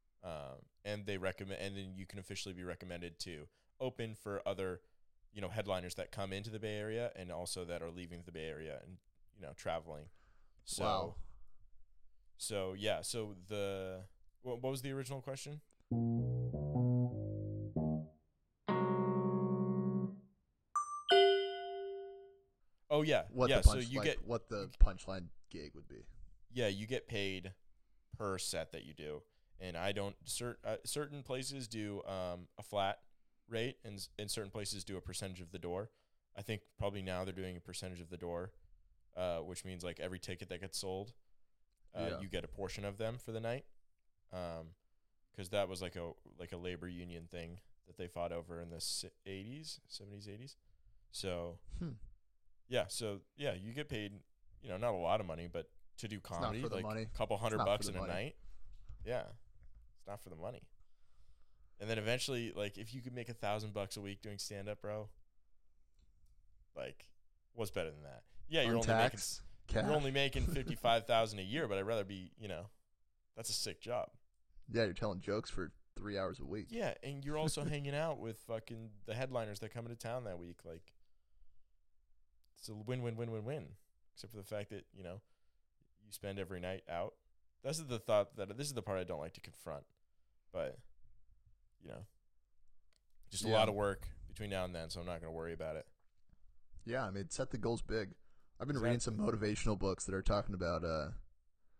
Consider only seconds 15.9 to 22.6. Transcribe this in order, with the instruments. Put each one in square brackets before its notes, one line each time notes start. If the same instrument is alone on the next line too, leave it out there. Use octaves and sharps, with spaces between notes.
[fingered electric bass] A#2
B1
D2
B2
G#1
D#2
[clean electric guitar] C2 F2 F#3 G#3
[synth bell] D6
G4 F5 F#6 F#7 G7